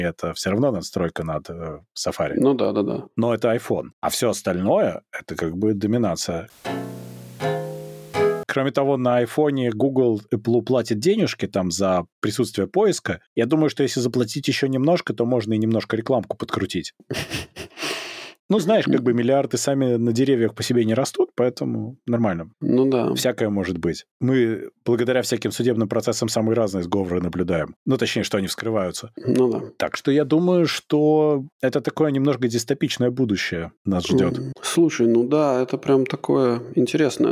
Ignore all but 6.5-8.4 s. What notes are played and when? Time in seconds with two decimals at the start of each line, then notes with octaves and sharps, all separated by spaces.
6.65 B2 F#3 A3 C#4 F4
7.40 D#3 G#3 C4 F4
8.14 E3 G#3 B3 E4 G#4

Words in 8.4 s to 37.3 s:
Кроме того, на айфоне Google Apple платит денежки там за присутствие поиска. Я думаю, что если заплатить еще немножко, то можно и немножко рекламку подкрутить. Ну, знаешь, как бы миллиарды сами на деревьях по себе не растут, поэтому нормально. Ну да. Всякое может быть. Мы благодаря всяким судебным процессам самые разные сговоры наблюдаем. Ну, точнее, что они вскрываются. Ну да. Так что я думаю, что это такое немножко дистопичное будущее нас ждет. Слушай, ну да, это прям такое интересное.